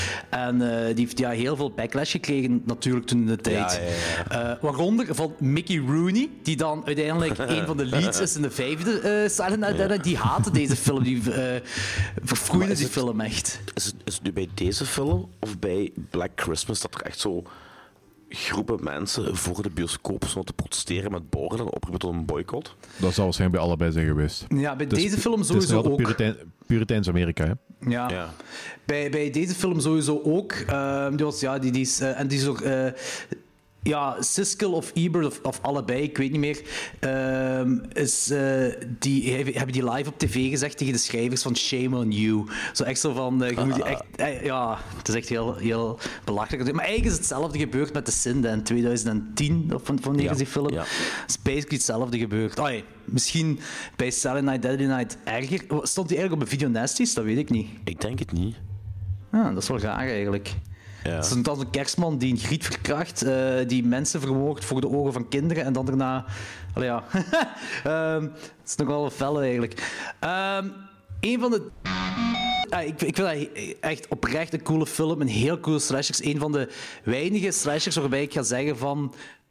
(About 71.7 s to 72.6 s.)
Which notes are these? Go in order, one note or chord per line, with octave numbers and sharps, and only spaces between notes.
F#2
A#3
F#5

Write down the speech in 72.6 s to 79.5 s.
ah, ik, ik vind dat echt oprecht een coole film, een heel coole slashers. Een van de weinige slashers waarbij ik ga zeggen van...